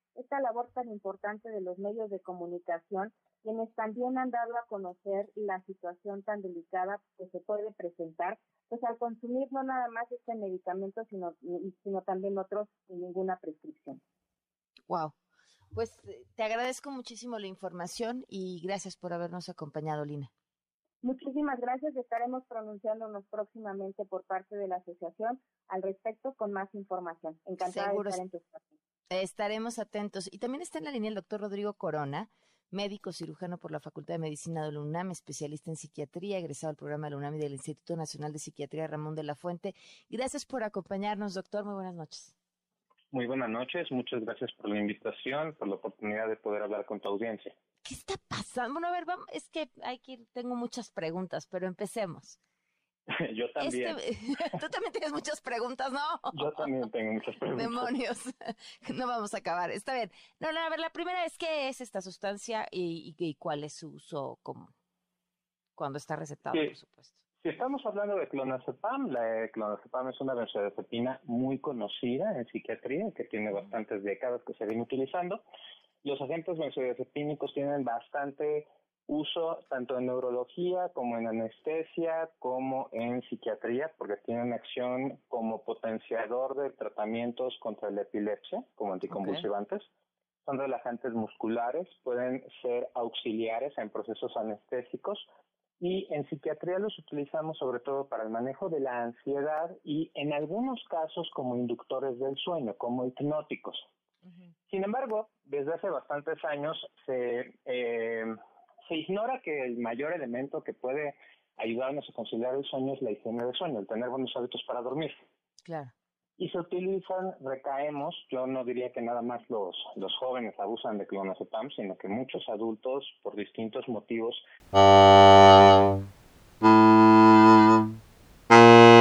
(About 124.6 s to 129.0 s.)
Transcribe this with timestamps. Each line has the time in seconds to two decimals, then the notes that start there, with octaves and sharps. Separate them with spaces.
124.75 G2
126.64 A2
128.51 A#2